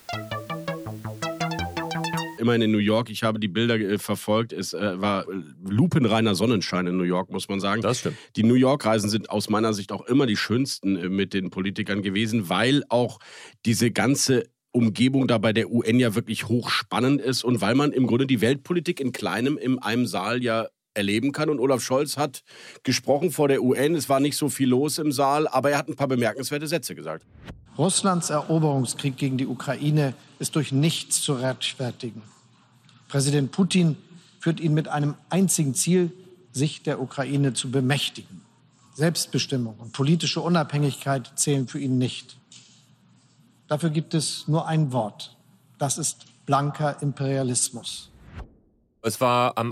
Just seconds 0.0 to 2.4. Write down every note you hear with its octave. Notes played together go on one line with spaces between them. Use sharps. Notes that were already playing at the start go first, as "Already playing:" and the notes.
F5
A2 E5
A2 D5
E3 D5
E3 C#5
A2
A2
E3 E5
E3 F5
A5
F2 G5
E3 A5
E3 G5
A5
E3 A#5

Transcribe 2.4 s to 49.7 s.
immerhin in New York. Ich habe die Bilder äh, verfolgt. Es äh, war lupenreiner Sonnenschein in New York, muss man sagen. Das stimmt. Die New York-Reisen sind aus meiner Sicht auch immer die schönsten äh, mit den Politikern gewesen, weil auch diese ganze Umgebung da bei der UN ja wirklich hochspannend ist und weil man im Grunde die Weltpolitik in kleinem in einem Saal ja erleben kann. Und Olaf Scholz hat gesprochen vor der UN. Es war nicht so viel los im Saal, aber er hat ein paar bemerkenswerte Sätze gesagt. Russlands Eroberungskrieg gegen die Ukraine ist durch nichts zu rechtfertigen. Präsident Putin führt ihn mit einem einzigen Ziel, sich der Ukraine zu bemächtigen. Selbstbestimmung und politische Unabhängigkeit zählen für ihn nicht. Dafür gibt es nur ein Wort. Das ist blanker Imperialismus. Es war am